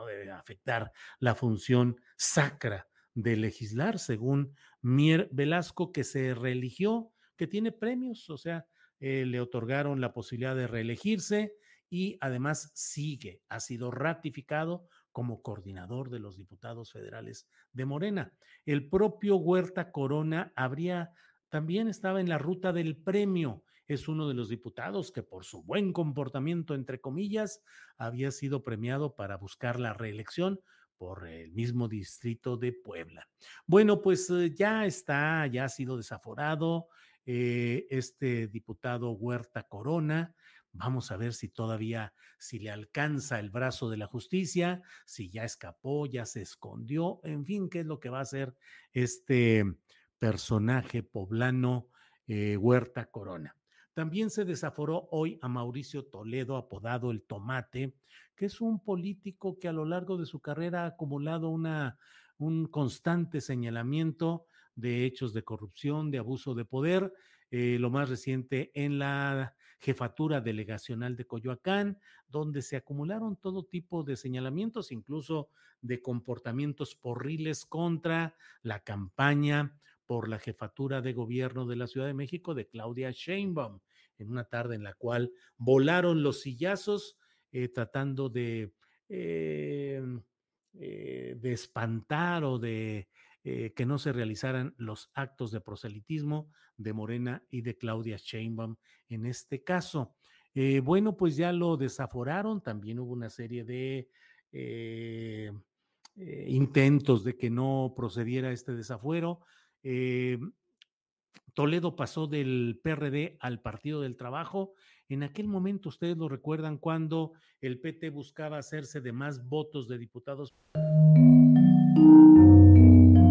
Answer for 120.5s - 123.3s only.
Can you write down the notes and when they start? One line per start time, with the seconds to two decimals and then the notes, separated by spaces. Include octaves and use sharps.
120.75 D#3
121.16 B3
121.56 F#3
121.96 D#4
122.36 F#2
122.76 B3
123.16 F3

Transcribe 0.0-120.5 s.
debe afectar la función sacra de legislar, según Mier Velasco, que se reeligió, que tiene premios, o sea, eh, le otorgaron la posibilidad de reelegirse y además sigue, ha sido ratificado como coordinador de los diputados federales de Morena. El propio Huerta Corona habría también estaba en la ruta del premio. Es uno de los diputados que por su buen comportamiento, entre comillas, había sido premiado para buscar la reelección por el mismo distrito de Puebla. Bueno, pues eh, ya está, ya ha sido desaforado eh, este diputado Huerta Corona. Vamos a ver si todavía, si le alcanza el brazo de la justicia, si ya escapó, ya se escondió, en fin, qué es lo que va a hacer este personaje poblano eh, Huerta Corona. También se desaforó hoy a Mauricio Toledo, apodado el Tomate, que es un político que a lo largo de su carrera ha acumulado una, un constante señalamiento de hechos de corrupción, de abuso de poder, eh, lo más reciente en la jefatura delegacional de Coyoacán, donde se acumularon todo tipo de señalamientos, incluso de comportamientos porriles contra la campaña por la jefatura de gobierno de la Ciudad de México de Claudia Sheinbaum, en una tarde en la cual volaron los sillazos eh, tratando de, eh, eh, de espantar o de que no se realizaran los actos de proselitismo de Morena y de Claudia Sheinbaum en este caso. bueno, pues ya lo desaforaron, también hubo una serie de intentos de que no procediera este desafuero. Eh, Toledo pasó del PRD al Partido del Trabajo. En aquel momento, ustedes lo recuerdan, cuando el PT buscaba hacerse de más votos de diputados